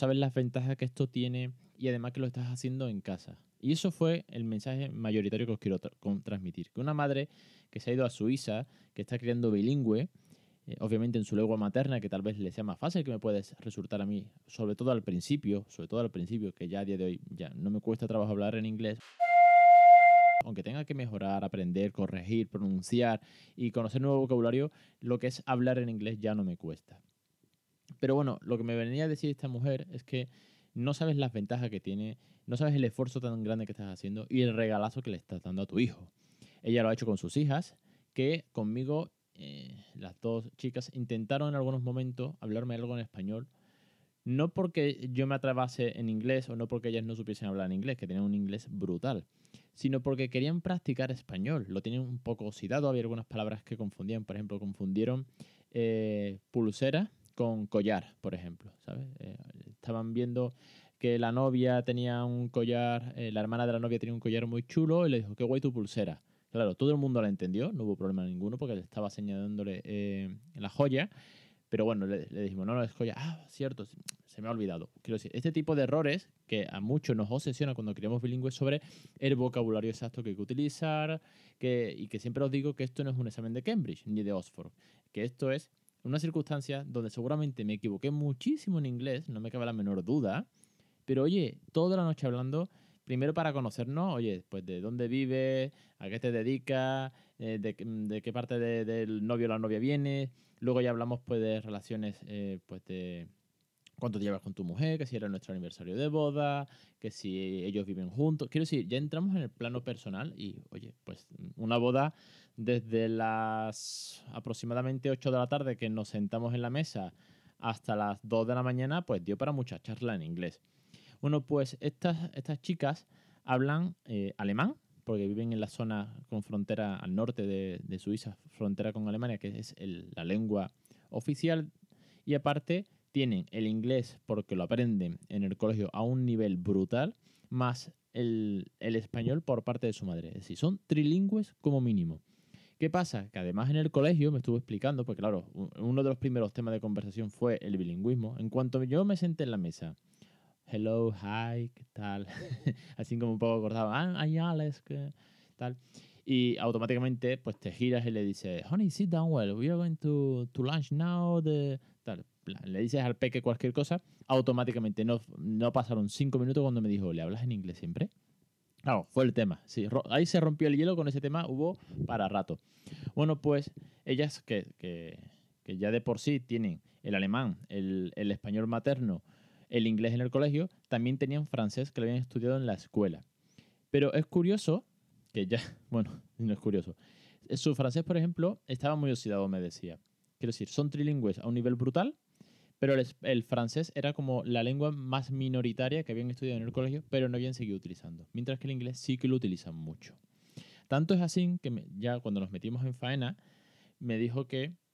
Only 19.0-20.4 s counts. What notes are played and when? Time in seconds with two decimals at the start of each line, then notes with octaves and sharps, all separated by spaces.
19.20 F5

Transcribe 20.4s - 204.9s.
aunque tenga que mejorar, aprender, corregir, pronunciar y conocer nuevo vocabulario, lo que es hablar en inglés ya no me cuesta. Pero bueno, lo que me venía a decir esta mujer es que no sabes las ventajas que tiene, no sabes el esfuerzo tan grande que estás haciendo y el regalazo que le estás dando a tu hijo. Ella lo ha hecho con sus hijas, que conmigo eh, las dos chicas intentaron en algunos momentos hablarme algo en español. No porque yo me atrabase en inglés o no porque ellas no supiesen hablar en inglés, que tenían un inglés brutal, sino porque querían practicar español. Lo tenían un poco oxidado, había algunas palabras que confundían. Por ejemplo, confundieron eh, pulsera con collar, por ejemplo. ¿sabes? Eh, estaban viendo que la novia tenía un collar, la hermana de la novia tenía un collar muy chulo y le dijo, qué guay tu pulsera. Claro, todo el mundo la entendió, no hubo problema ninguno porque le estaba señalándole eh, la joya. Pero bueno, le, dijimos, no, no es joya. Ah, cierto, se me ha olvidado. Quiero decir, este tipo de errores que a muchos nos obsesiona cuando creamos bilingües sobre el vocabulario exacto que hay que utilizar. Que, y que siempre os digo que esto no es un examen de Cambridge ni de Oxford. Que esto es una circunstancia donde seguramente me equivoqué muchísimo en inglés, no me cabe la menor duda. Pero oye, toda la noche hablando primero para conocernos, oye, pues de dónde vives, a qué te dedicas, eh, de, qué parte del novio o la novia viene. Luego ya hablamos pues de relaciones, eh, pues de cuánto llevas con tu mujer, que si era nuestro aniversario de boda, que si ellos viven juntos. Quiero decir, ya entramos en el plano personal y, oye, pues una boda desde las aproximadamente 8 de la tarde que nos sentamos en la mesa hasta las 2 de la mañana, pues dio para mucha charla en inglés. Bueno, pues estas, estas chicas hablan eh, alemán, porque viven en la zona con frontera al norte de, Suiza, frontera con Alemania, que es la lengua oficial. Y aparte tienen el inglés porque lo aprenden en el colegio a un nivel brutal, más el, español por parte de su madre. Es decir, son trilingües como mínimo. ¿Qué pasa? Que además en el colegio me estuvo explicando, porque claro, uno de los primeros temas de conversación fue el bilingüismo. En cuanto yo me senté en la mesa hello, hi, ¿qué tal? Así como un poco ah, ay, Alex, ¿qué tal? Y automáticamente, pues te giras y le dices, honey, sit down well, we are going to, to lunch now, de tal. Le dices al peque cualquier cosa, automáticamente no, no pasaron cinco minutos cuando me dijo, ¿le hablas en inglés siempre? Claro, fue el tema. Ahí se rompió el hielo con ese tema, hubo para rato. Bueno, pues ellas que, que, que ya de por sí tienen el alemán, el, el español materno, el inglés en el colegio, también tenían francés que lo habían estudiado en la escuela. Pero es curioso que ya, bueno, no es curioso. Su francés, por ejemplo, estaba muy oxidado, me decía. Quiero decir, son trilingües a un nivel brutal, pero el, francés era como la lengua más minoritaria que habían estudiado en el colegio, pero no habían seguido utilizando. Mientras que el inglés sí que lo utilizan mucho. Tanto es así que ya cuando nos metimos en faena, me dijo que,